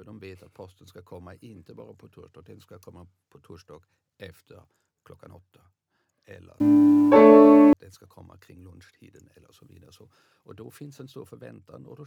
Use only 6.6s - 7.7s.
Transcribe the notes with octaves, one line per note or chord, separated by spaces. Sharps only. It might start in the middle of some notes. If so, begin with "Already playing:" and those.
Already playing: A2 D4
A3 D4 A4 C#5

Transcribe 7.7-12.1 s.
den ska komma kring lunchtiden eller så vidare. Så, och då finns en stor förväntan och då